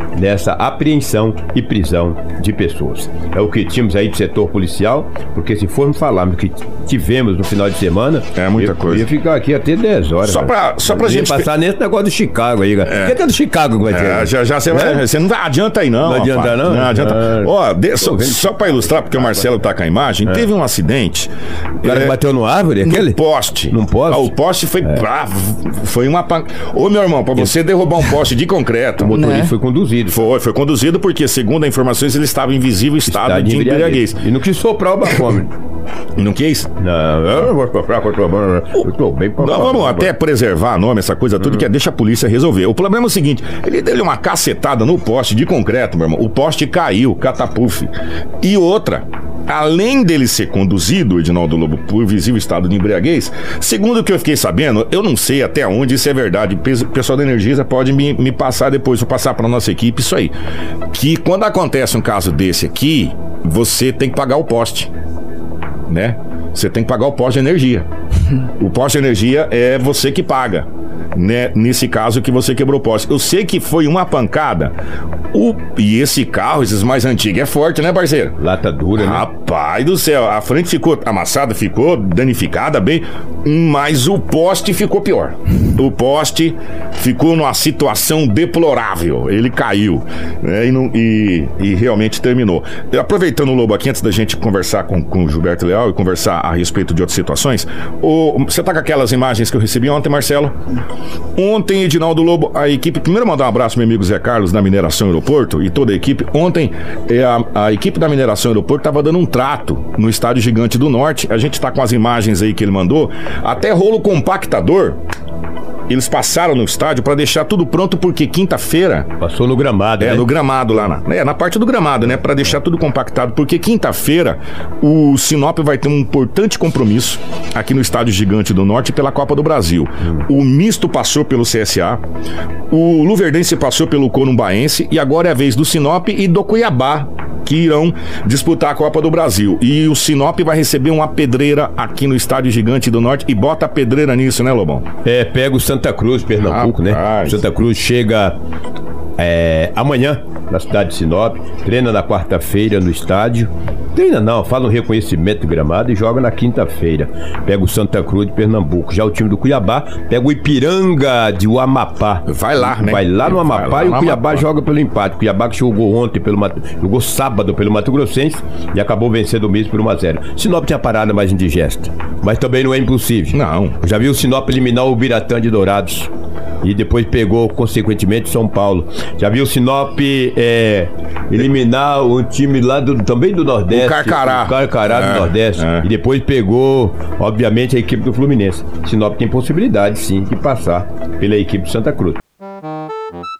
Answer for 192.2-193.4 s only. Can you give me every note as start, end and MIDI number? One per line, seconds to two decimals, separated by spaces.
192.40 192.59 55
192.62 192.87 51
192.89 193.09 69
193.11 193.22 41
193.23 193.34 88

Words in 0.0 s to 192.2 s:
nessa apreensão e prisão de pessoas. É o que tínhamos aí de setor policial, porque se formos falarmos que tivemos no final de semana, é muita eu, coisa. ia ficar aqui até 10 horas. Só pra, só pra gente passar nesse negócio do Chicago aí, cara. É. Que é, é do Chicago que vai ter? É, já já você vai, você não adianta aí não. Não adianta não? Não adianta. Ah, Ó, de, só, só pra ilustrar, porque o Marcelo tá com a imagem, é. teve um acidente. O cara é, bateu no árvore, aquele? No poste. Num poste? Ah, o poste foi bravo, foi uma pan... Ô, meu irmão, pra você derrubar um poste de concreto. O motorista né? foi conduzido. Foi, foi conduzido porque, segundo as informações, ele estava em visível estado, estado de embriaguez. E não quis soprar o bafômetro. Não quis? Não, eu não vou soprar, eu tô bem pra Não, vamos até preservar nome, essa coisa tudo, que é deixa a polícia resolver. O problema é o seguinte: ele deu uma cacetada no poste de concreto, meu irmão. O poste caiu, catapuf. E outra, além dele ser conduzido, Edinaldo Lobo, por visível estado de embriaguez, segundo o que eu fiquei sabendo, eu não sei até onde isso é verdade. O pessoal da Energisa pode me, me passar depois, vou passar para nossa equipe isso aí. Que quando acontece um caso desse aqui, você tem que pagar o poste, né? Você tem que pagar o poste de energia. o poste de energia é você que paga né, nesse caso que você quebrou o poste. Eu sei que foi uma pancada. O, e esse carro, esses mais antigos, é forte, né, parceiro? Lata dura, né? Rapaz do céu, a frente ficou amassada, ficou danificada bem, mas o poste ficou pior. O poste ficou numa situação deplorável. Ele caiu né, e, não, e, e, realmente terminou. Aproveitando o Lobo aqui, antes da gente conversar com, com o Gilberto Leal e conversar a respeito de outras situações, o, você tá com aquelas imagens que eu recebi ontem, Marcelo? Ontem, Edinaldo Lobo, a equipe. Primeiro, mandar um abraço, meu amigo Zé Carlos, da Mineração Aeroporto e toda a equipe. Ontem, é, a, a equipe da Mineração Aeroporto estava dando um trato no Estádio Gigante do Norte. A gente está com as imagens aí que ele mandou. Até rolo compactador eles passaram no estádio para deixar tudo pronto porque quinta-feira. Passou no gramado, É, né? no gramado lá na, é, na parte do gramado, né? Para deixar tudo compactado, porque quinta-feira o Sinop vai ter um importante compromisso aqui no Estádio Gigante do Norte pela Copa do Brasil. Hum. O misto passou pelo CSA, o Luverdense passou pelo Corumbaense e agora é a vez do Sinop e do Cuiabá que irão disputar a Copa do Brasil. E o Sinop vai receber uma pedreira aqui no Estádio Gigante do Norte e bota a pedreira nisso, né, Lobão? É, pega o Santa Cruz, Pernambuco, né? Rapaz. né? Santa Cruz chega é, amanhã na cidade de Sinop, treina na quarta-feira no estádio. Treina não, fala um reconhecimento de gramado e joga na quinta-feira. Pega o Santa Cruz de Pernambuco. Já o time do Cuiabá pega o Ipiranga de Amapá. Vai lá, né? Vai lá no Amapá lá e o Cuiabá Amapá. joga pelo empate. O Cuiabá que jogou ontem pelo jogou sábado pelo Mato Grossense e acabou vencendo o mesmo por 1x0. Sinop tinha parada mais indigesta. Mas também não é impossível. Não. Já viu o Sinop eliminar o Biratã de Dourados e depois pegou, consequentemente, São Paulo. Já viu o Sinop é, eliminar um time lá do, também do Nordeste. O Carcará. O Carcará é, do Nordeste. É. E depois pegou, obviamente, a equipe do Fluminense. Sinop tem possibilidade, sim, de passar pela equipe de Santa Cruz.